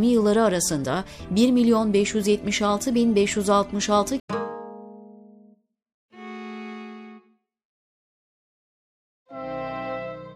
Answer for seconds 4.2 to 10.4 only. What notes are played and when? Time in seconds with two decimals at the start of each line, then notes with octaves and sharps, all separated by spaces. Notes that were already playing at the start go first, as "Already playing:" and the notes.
4.29 G#3 A#3
6.12 A3 F#4 G#4
9.32 B1 D#3 C4 C5 E5